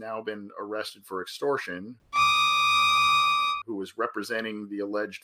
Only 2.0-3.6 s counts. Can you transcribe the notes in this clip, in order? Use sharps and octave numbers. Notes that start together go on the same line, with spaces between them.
D6 D#6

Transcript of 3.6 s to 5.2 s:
who was representing the alleged